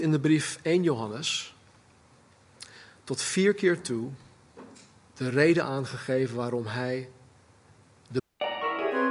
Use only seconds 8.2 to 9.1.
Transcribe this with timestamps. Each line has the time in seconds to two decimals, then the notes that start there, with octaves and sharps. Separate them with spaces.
8.41 D5 F#5 A#5
8.61 E4 A#4 C#6
8.79 G4 G#4 C#5 E5
8.92 C4 B4 C6 G#6